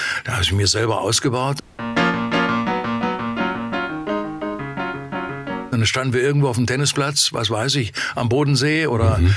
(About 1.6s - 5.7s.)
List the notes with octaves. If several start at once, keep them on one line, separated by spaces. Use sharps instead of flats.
A#2
F3 A#3 C#4 F4
A#2
F3 A#3 C#4 F4
A#2
F#3 B3
A#2
F#3 B3
A#2
F#3 C#4 F4
A#2
F#3 C#4 F4
D#3
G#3 D#4
D#3
G#3 D#4
C#3
F#3 C#4 F4
C#3
F#3 C#4 F4
C#3
F#3 A#3 C#4